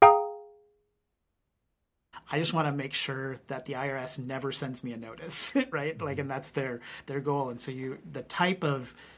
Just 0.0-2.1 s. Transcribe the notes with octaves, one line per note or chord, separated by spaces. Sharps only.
G#4 F5 G5 A#5 D#6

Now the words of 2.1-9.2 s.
I just want to make sure that the IRS never sends me a notice, right? Like, and that's their their goal. And so you, the type of